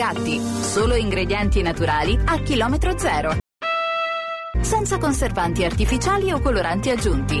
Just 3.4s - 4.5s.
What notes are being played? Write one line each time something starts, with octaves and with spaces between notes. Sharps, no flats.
E5